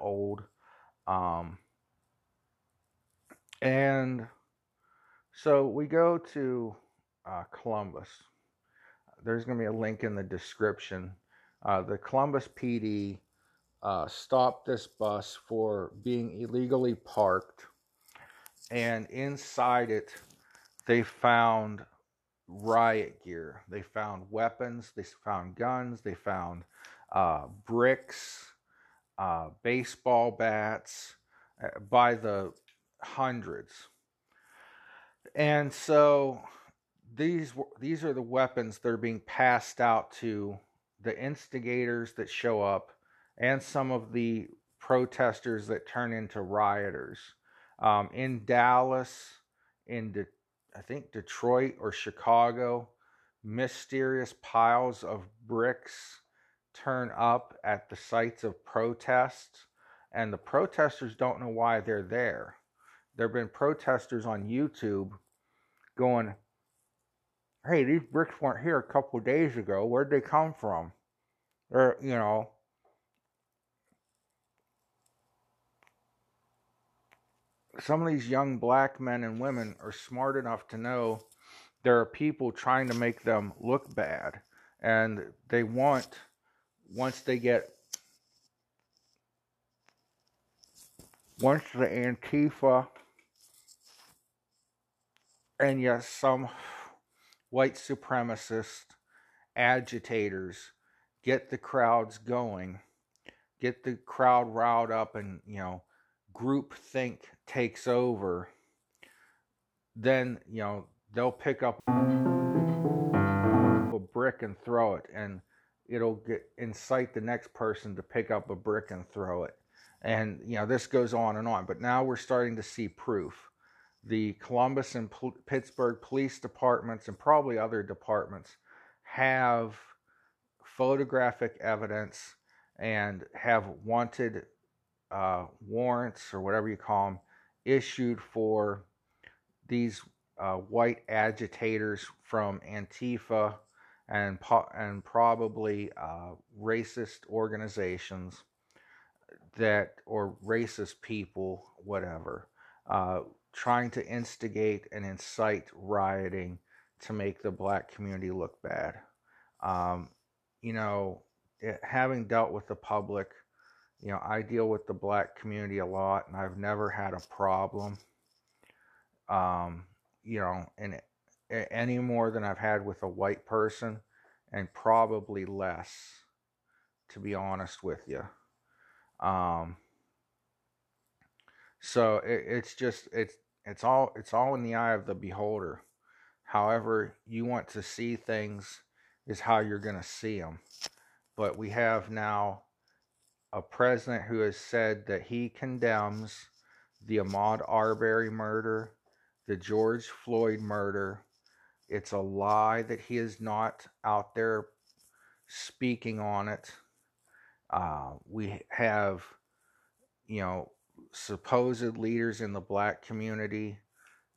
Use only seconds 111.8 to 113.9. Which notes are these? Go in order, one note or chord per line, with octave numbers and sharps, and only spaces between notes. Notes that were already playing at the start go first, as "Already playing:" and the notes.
B2
C3
F3
E3
D3
G2
A2
B2
G2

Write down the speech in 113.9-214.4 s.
a brick and throw it, and it'll get incite the next person to pick up a brick and throw it, and you know this goes on and on. But now we're starting to see proof. The Columbus and P- Pittsburgh police departments and probably other departments have photographic evidence and have wanted uh, warrants or whatever you call them issued for these uh, white agitators from Antifa and po- and probably uh, racist organizations that or racist people, whatever, uh, trying to instigate and incite rioting to make the black community look bad. Um, you know, it, having dealt with the public you know, I deal with the black community a lot, and I've never had a problem. Um, you know, and any more than I've had with a white person, and probably less, to be honest with you. Um, so it, it's just it's it's all it's all in the eye of the beholder. However, you want to see things is how you're going to see them. But we have now a president who has said that he condemns the Ahmaud Arbery murder, the George Floyd murder. It's a lie that he is not out there speaking on it. Uh, we have, you know, supposed leaders in the black community,